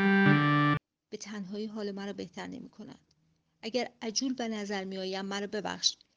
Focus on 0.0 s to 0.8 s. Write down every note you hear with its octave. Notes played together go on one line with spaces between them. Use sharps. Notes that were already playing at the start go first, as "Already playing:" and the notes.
Already playing: G3
D3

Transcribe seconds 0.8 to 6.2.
به تنهایی حال مرا بهتر نمی کند. اگر عجول به نظر می آیم مرا ببخش.